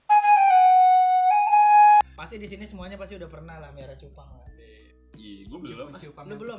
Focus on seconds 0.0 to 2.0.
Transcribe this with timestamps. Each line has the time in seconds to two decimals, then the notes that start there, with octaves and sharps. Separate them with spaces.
0.09 G#5
0.22 G#5
0.36 G5
0.50 F#5
1.30 G#5
1.46 A5
1.50 G#5